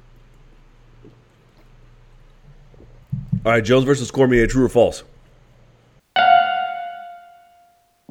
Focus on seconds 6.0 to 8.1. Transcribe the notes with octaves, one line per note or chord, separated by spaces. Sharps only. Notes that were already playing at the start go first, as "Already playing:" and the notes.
F5 F#5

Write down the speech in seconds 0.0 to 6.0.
All right, Jones versus Cormier, true or false?